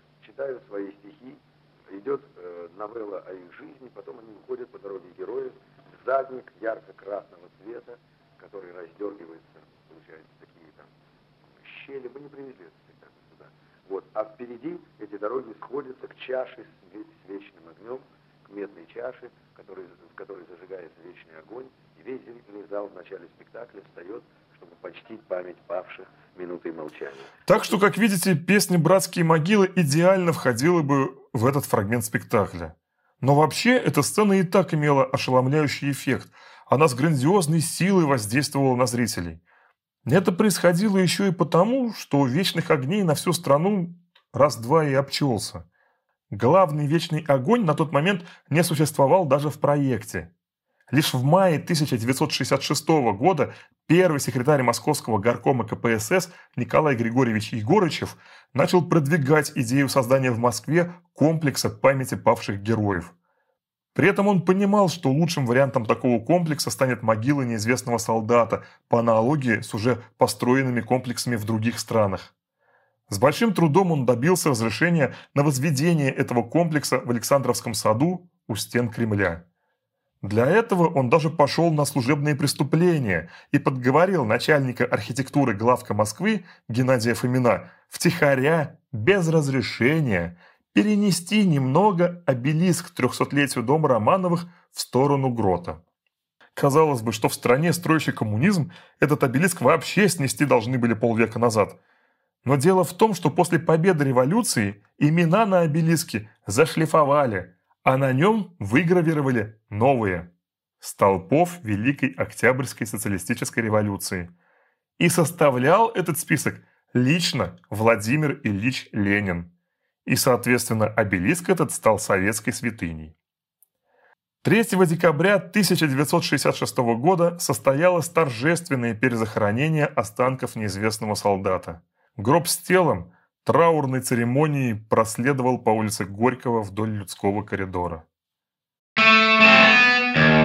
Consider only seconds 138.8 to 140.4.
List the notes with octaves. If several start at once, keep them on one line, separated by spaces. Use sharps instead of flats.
A3
A3 C4
B3
D#2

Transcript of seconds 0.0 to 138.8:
читают свои стихи, идет э, новелла о их жизни, потом они уходят по дороге героев, задник ярко-красного цвета, который раздергивается получаются такие там щели. Мы не привезли этот спектакль сюда. Вот. А впереди эти дороги сходятся к чаше с, с вечным огнем, к медной чаше, который, в которой зажигается вечный огонь. И весь зрительный зал в начале спектакля встает, чтобы почтить память павших минутой молчания. Так что, как видите, песня «Братские могилы» идеально входила бы в этот фрагмент спектакля. Но вообще эта сцена и так имела ошеломляющий эффект. Она с грандиозной силой воздействовала на зрителей. Это происходило еще и потому, что вечных огней на всю страну раз-два и обчелся. Главный вечный огонь на тот момент не существовал даже в проекте. Лишь в мае 1966 года первый секретарь Московского горкома КПСС Николай Григорьевич Егорычев начал продвигать идею создания в Москве комплекса памяти павших героев– при этом он понимал, что лучшим вариантом такого комплекса станет могила неизвестного солдата, по аналогии с уже построенными комплексами в других странах. С большим трудом он добился разрешения на возведение этого комплекса в Александровском саду у стен Кремля. Для этого он даже пошел на служебные преступления и подговорил начальника архитектуры главка Москвы Геннадия Фомина втихаря, без разрешения, перенести немного обелиск к 300-летию дома Романовых в сторону грота. Казалось бы, что в стране, строящий коммунизм, этот обелиск вообще снести должны были полвека назад. Но дело в том, что после победы революции имена на обелиске зашлифовали, а на нем выгравировали новые– столпов Великой Октябрьской социалистической революции. И составлял этот список лично Владимир Ильич Ленин и, соответственно, обелиск этот стал советской святыней. 3 декабря 1966 года состоялось торжественное перезахоронение останков неизвестного солдата. Гроб с телом траурной церемонии проследовал по улице Горького вдоль людского коридора.